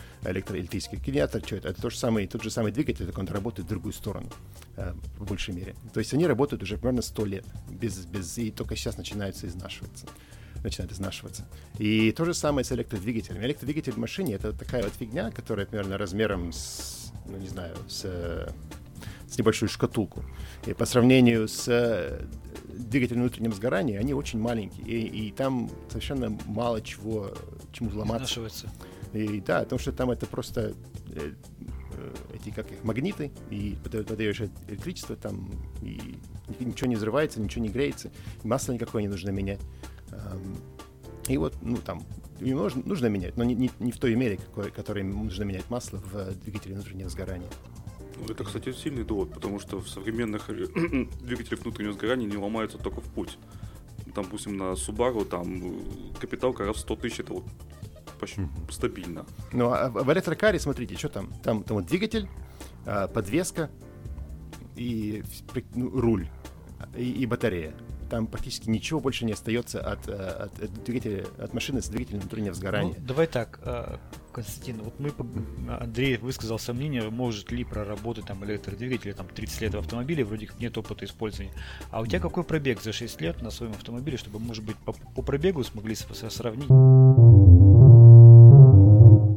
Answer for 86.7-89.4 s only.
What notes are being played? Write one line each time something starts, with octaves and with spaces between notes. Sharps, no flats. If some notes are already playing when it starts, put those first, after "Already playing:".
Already playing: C3
A#2
G2
F2
G2
A#2
C3
A#2
C#3
C3
G2
G#2
A#2
G#2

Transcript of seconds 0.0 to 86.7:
электроэлектрический генератор, что это? Это тот же самый, тот же самый двигатель, только он работает в другую сторону, э, в большей мере. То есть они работают уже примерно сто лет, без, без, и только сейчас начинаются изнашиваться начинает изнашиваться. И то же самое с электродвигателем. Электродвигатель в машине— это такая вот фигня, которая примерно размером с, ну, не знаю, с, с небольшую шкатулку. И по сравнению с э, двигателем внутреннего сгорания, они очень маленькие. И, и там совершенно мало чего, чему ломаться. И да, потому что там это просто э, э, эти как их магниты, и подаешь электричество там, и ничего не взрывается, ничего не греется, масло никакое не нужно менять. И вот, ну, там, нужно, нужно менять, но не, не, не в той мере, какой, которой нужно менять масло в двигателе внутреннего сгорания. Ну, это, кстати, сильный довод, потому что в современных э, двигателях внутреннего сгорания не ломаются только в путь. Там, допустим, на Subaru там э, капиталка раз в 100 тысяч, это вот почти mm-hmm. стабильно. Ну, а в электрокаре, смотрите, что там? Там, там вот двигатель, подвеска и ну, руль и, и батарея там практически ничего больше не остается от, э, от, от двигателя, от машины с двигателем внутреннего сгорания. Ну, давай так, э, Константин, вот мы, Андрей высказал сомнение, может ли проработать там электродвигатель там 30 лет в автомобиле, вроде как нет опыта использования. А у тебя какой пробег за 6 лет на своем автомобиле, чтобы, может быть, по, по пробегу смогли сравнить